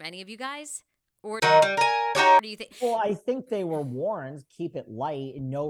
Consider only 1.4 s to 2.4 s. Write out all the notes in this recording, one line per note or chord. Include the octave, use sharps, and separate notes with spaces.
D#3 F#3 D#4 F#4
G3
A#4 G#5
D#4 F#4 G4 C#5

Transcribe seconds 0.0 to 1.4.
any of you guys. Or